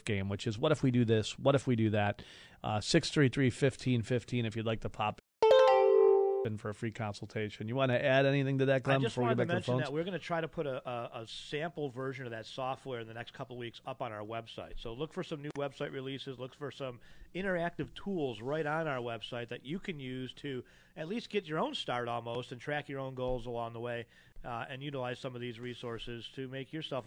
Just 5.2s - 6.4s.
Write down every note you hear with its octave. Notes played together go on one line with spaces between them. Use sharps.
A4
C5
A4
G4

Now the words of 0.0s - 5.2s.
game which is what if we do this what if we do that uh, 633-1515 if you'd like to pop